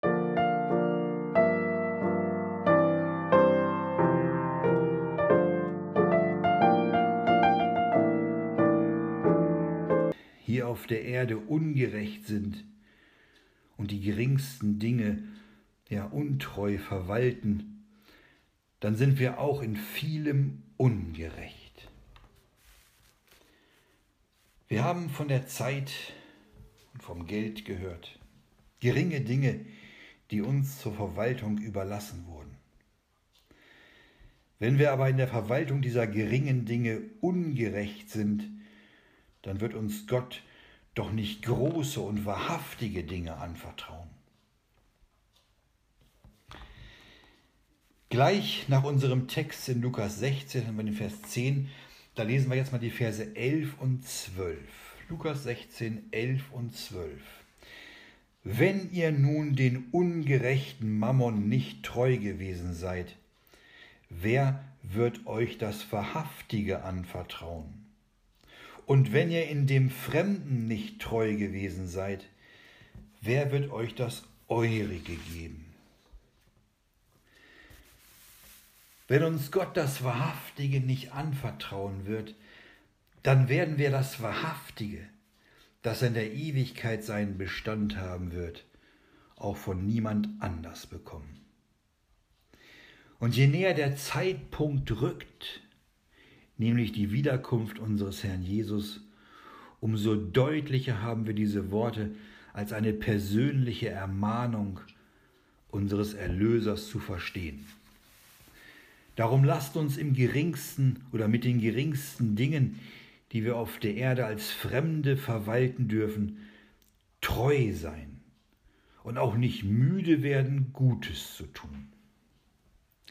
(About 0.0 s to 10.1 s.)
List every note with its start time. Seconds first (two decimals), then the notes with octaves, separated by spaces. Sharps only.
0.03 D3 F3 A#3 D4 D5
0.37 F5
0.70 D3 F3 A#3 D4
1.35 G2 F3 A#3 E5
2.02 G2 F3 A#3
2.66 G2 E3 G3 C4 D5
3.32 G2 E3 G3 C4 C5
3.98 F2 C3 E3
4.64 F2 C3 E3 A#4
5.18 D5
5.29 G2 D3 F3 A3 C5
5.96 G2 D3 F3 A3 D5
6.12 E5
6.44 F5
6.61 A2 F3 A#3 D4 G5
6.93 F5
7.27 A2 F3 A#3 D4 F5
7.43 G5
7.59 F5
7.76 F5
7.92 A2 E3 A#3 D4 E5
8.58 A2 E3 A#3 D4 D5
9.24 F2 E3 A3 D4
9.89 E3 A3 D4 C5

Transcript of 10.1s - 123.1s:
hier auf der Erde ungerecht sind und die geringsten Dinge ja untreu verwalten, dann sind wir auch in vielem ungerecht. Wir haben von der Zeit und vom Geld gehört. Geringe Dinge, die uns zur Verwaltung überlassen wurden. Wenn wir aber in der Verwaltung dieser geringen Dinge ungerecht sind, dann wird uns Gott doch nicht große und wahrhaftige Dinge anvertrauen. Gleich nach unserem Text in Lukas 16, haben wir den Vers 10, da lesen wir jetzt mal die Verse 11 und 12. Lukas 16, 11 und 12. Wenn ihr nun den ungerechten Mammon nicht treu gewesen seid, wer wird euch das Wahrhaftige anvertrauen? Und wenn ihr in dem Fremden nicht treu gewesen seid, wer wird euch das Eurige geben? Wenn uns Gott das Wahrhaftige nicht anvertrauen wird, dann werden wir das Wahrhaftige, das in der Ewigkeit seinen Bestand haben wird, auch von niemand anders bekommen. Und je näher der Zeitpunkt rückt, nämlich die Wiederkunft unseres Herrn Jesus, umso deutlicher haben wir diese Worte als eine persönliche Ermahnung unseres Erlösers zu verstehen. Darum lasst uns im geringsten oder mit den geringsten Dingen, die wir auf der Erde als Fremde verwalten dürfen, treu sein und auch nicht müde werden, Gutes zu tun.